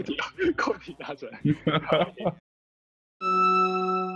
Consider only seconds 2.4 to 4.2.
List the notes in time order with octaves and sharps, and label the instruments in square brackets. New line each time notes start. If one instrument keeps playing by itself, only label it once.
[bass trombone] F#3 [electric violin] E6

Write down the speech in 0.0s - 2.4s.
Cody，Cody 大神。